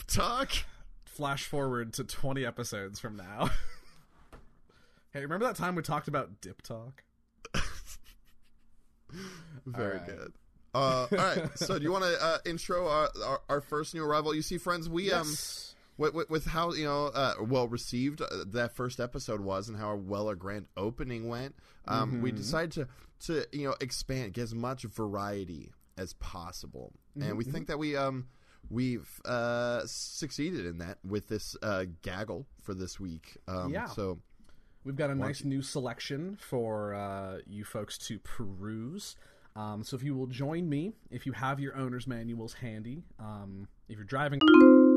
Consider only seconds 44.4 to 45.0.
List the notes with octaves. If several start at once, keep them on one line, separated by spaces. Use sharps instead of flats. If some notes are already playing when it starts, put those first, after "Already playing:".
D#4
F4
C4
C5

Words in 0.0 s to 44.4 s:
talk? Flash forward to 20 episodes from now. hey, remember that time we talked about dip talk? Very right. good. Uh, all right. So, do you want to uh, intro our, our our first new arrival? You see, friends, we um. With, with, with how you know uh, well received uh, that first episode was and how well our grand opening went, um, we decided to to you know expand, get as much variety as possible, and we think that we um we've uh, succeeded in that with this uh, gaggle for this week. Um, Yeah. So We've got a nice new selection for uh, you folks to peruse. Um, so if you will join me, if you have your owner's manuals handy, um, if you're driving